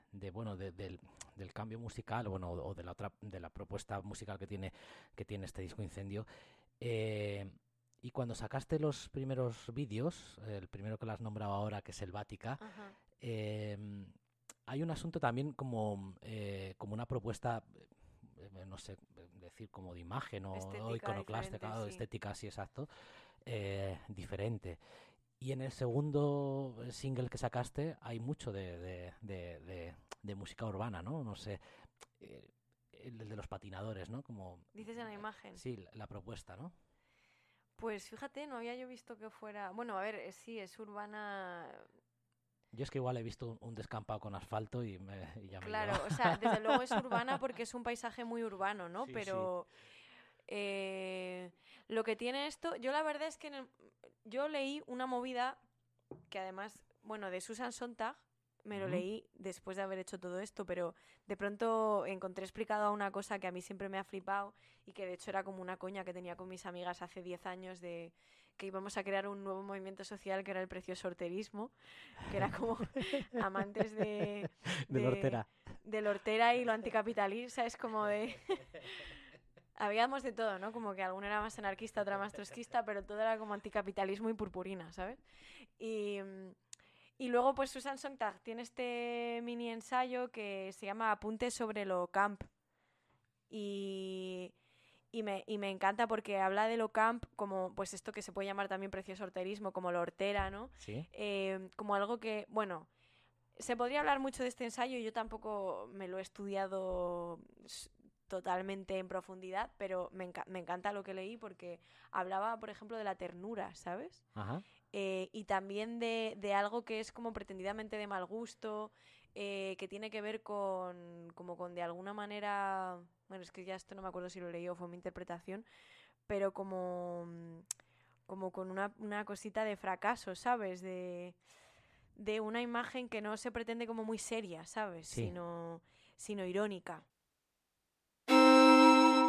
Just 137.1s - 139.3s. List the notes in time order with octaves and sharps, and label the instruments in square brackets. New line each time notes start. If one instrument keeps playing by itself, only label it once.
[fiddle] C4 E6 [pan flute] D#4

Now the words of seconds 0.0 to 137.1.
de, bueno, de- del, del cambio musical, bueno, o de la otra, de la propuesta musical que tiene, que tiene este disco Incendio. Eh, y cuando sacaste los primeros vídeos, el primero que lo has nombrado ahora, que es el Vática, Ajá. em, hay un asunto también como, eh, como una propuesta, eh, no sé, decir como de imagen o, Estética iconoclástica, sí. estética, sí, exacto, eh, diferente. Y en el segundo single que sacaste hay mucho de, de, de- de- de música urbana, ¿no? No sé, eh, el de los patinadores, ¿no? Como, Dices en la imagen. sí, la, la propuesta, ¿no? Pues fíjate, no había yo visto que fuera... Bueno, a ver, eh, sí, es urbana... Yo es que igual he visto un, descampado con asfalto y, me, y ya Claro, o sea, desde luego es urbana porque es un paisaje muy urbano, ¿no? Sí, Pero eh, lo que tiene esto, yo la verdad es que en el- yo leí una movida que además, bueno, de Susan Sontag, me lo leí después de haber hecho todo esto, pero de pronto encontré explicado una cosa que a mí siempre me ha flipado y que de hecho era como una coña que tenía con mis amigas hace 10 años de que íbamos a crear un nuevo movimiento social que era el precioso horterismo, que era como amantes de... Del hortera. Del hortera y lo anticapitalista, es como de... Habíamos de todo, ¿no? Como que alguna era más anarquista, otra más trotskista, pero todo era como anticapitalismo y purpurina, ¿sabes? Y, mm, y luego, pues Susan Sontag tiene este mini ensayo que se llama Apuntes sobre lo camp. Y, y, me, y me encanta porque habla de lo camp como, pues esto que se puede llamar también precioso horterismo, como lo hortera, ¿no? Sí. Eh, como algo que, bueno, se podría hablar mucho de este ensayo y yo tampoco me lo he estudiado totalmente en profundidad, pero me, enca- me encanta lo que leí porque hablaba, por ejemplo, de la ternura, ¿sabes? Ajá. Eh, y también de, de algo que es como pretendidamente de mal gusto, eh, que tiene que ver con, como con de alguna manera, bueno, es que ya esto no me acuerdo si lo leí o fue mi interpretación, pero como, como con una, una cosita de fracaso, ¿sabes? De, de una imagen que no se pretende como muy seria, ¿sabes? Sí. Sino, sino irónica.